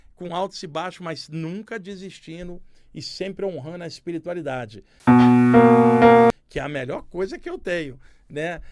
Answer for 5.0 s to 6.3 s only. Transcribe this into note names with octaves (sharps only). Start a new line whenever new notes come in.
B2
A#3
A#3